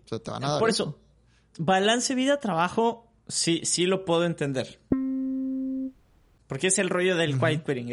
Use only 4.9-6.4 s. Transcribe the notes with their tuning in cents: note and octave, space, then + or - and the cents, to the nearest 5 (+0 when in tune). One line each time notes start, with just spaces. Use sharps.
C4 +15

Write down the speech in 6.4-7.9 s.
Porque es el rollo del quiet quitting.